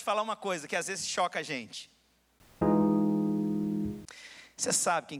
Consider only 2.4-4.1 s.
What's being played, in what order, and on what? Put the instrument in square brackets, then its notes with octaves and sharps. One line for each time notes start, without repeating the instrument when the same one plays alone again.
[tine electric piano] E3 G#3 D#4 F4 G#4